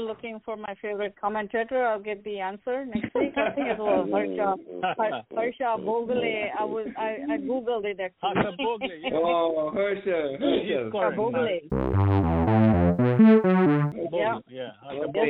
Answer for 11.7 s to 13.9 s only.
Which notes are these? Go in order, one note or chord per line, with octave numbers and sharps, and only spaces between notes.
C2
G2
E2
A2
F2
B2
A3
F#3
D3